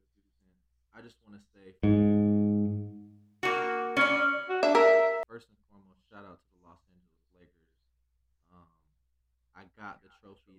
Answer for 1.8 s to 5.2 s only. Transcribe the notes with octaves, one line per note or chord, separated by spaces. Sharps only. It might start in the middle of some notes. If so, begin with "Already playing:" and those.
G#2
A#3 F#4
C#4 D5
F#4
D4 E5
A#4 E5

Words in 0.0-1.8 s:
two cents? I just want to say